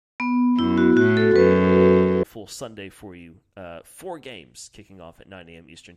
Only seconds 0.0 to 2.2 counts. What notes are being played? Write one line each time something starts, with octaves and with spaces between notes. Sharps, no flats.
B3
F#2 E4
F#4
A2 F#4
A4
F#2 B4